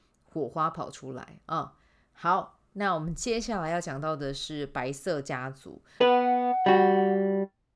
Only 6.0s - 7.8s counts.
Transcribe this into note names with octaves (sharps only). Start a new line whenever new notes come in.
B3 B4 F#5
G3 F#4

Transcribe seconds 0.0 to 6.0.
火花跑出来啊。好，那我们接下来要讲到的是白色家族。